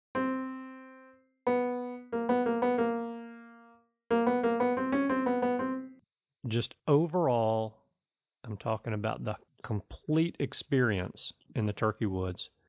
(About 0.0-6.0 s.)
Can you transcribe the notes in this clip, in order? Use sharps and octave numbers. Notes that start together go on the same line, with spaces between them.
C4
B3
A#3
B3
A#3
B3
A#3
A#3
B3
A#3
B3
C4
C#4
C4
B3
B3
C4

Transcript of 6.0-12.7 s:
just overall. I'm talking about the complete experience in the turkey woods.